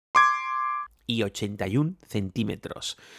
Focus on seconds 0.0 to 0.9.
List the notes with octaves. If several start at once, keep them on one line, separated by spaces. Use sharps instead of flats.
C6 D6 G#6